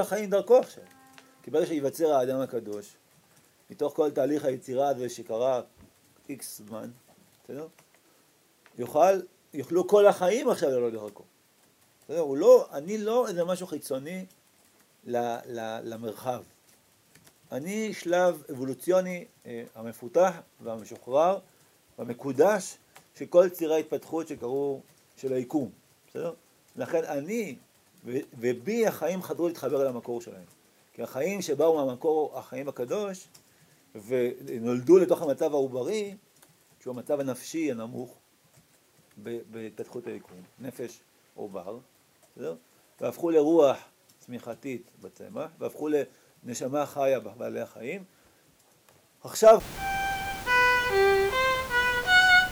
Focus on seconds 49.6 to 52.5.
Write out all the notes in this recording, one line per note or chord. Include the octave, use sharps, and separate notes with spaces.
G5
B4
G4
C5
B4
F#5